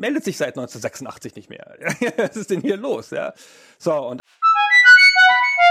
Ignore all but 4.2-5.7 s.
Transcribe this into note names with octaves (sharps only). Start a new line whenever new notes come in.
E6
G#5
B6
F#6
C#7
F#5
B5
C#7
F5